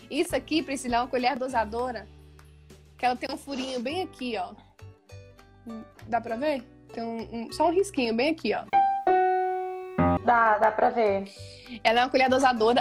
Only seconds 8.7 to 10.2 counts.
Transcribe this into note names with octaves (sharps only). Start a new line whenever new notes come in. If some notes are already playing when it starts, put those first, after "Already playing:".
G5
F#4
F2